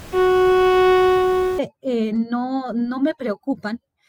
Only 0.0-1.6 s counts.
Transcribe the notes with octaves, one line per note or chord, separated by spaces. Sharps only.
F#4